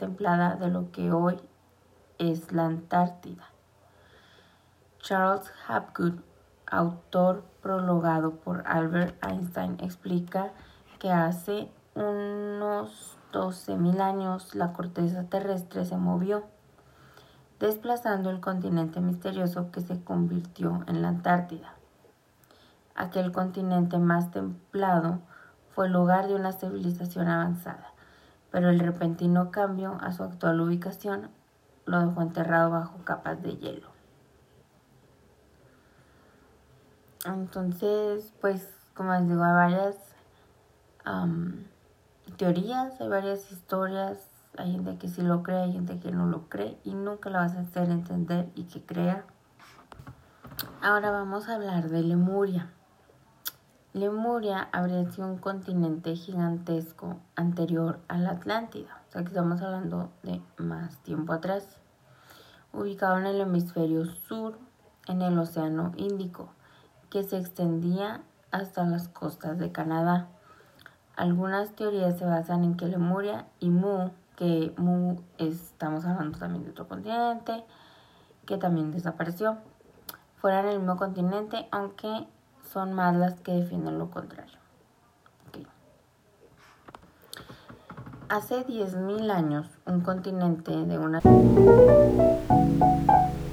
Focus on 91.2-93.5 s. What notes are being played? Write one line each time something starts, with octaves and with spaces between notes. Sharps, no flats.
B1 A#2 F#4
G4
A#4
B4
D5
E5
C#2 C#3 E3 F#5
F#5
G5
F#5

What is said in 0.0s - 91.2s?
templada de lo que hoy es la Antártida. Charles Hapgood, autor prologado por Albert Einstein, explica que hace unos 12.000 años la corteza terrestre se movió, desplazando el continente misterioso que se convirtió en la Antártida aquel continente más templado, fue el lugar de una civilización avanzada, pero el repentino cambio a su actual ubicación lo dejó enterrado bajo capas de hielo. Entonces, pues, como les digo, hay varias teorías, hay varias historias, hay gente que sí lo cree, hay gente que no lo cree y nunca lo vas a hacer entender y que crea. Ahora vamos a hablar de Lemuria. Lemuria habría sido un continente gigantesco anterior a la Atlántida, o sea que estamos hablando de más tiempo atrás, ubicado en el hemisferio sur, en el Océano Índico, que se extendía hasta las costas de Canadá. Algunas teorías se basan en que Lemuria y Mu, que Mu estamos hablando también de otro continente, que también desapareció, fueran el mismo continente, aunque son más las que defienden lo contrario. Hace 10.000 años, un continente de una